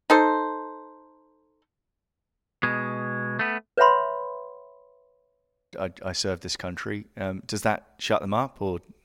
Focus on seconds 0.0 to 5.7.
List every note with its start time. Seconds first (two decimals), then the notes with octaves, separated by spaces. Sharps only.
0.10 D#4 A4 C5
2.63 B2 G#3
3.39 A3 B3
3.77 B4 C#5 E5 F#5 B5 C6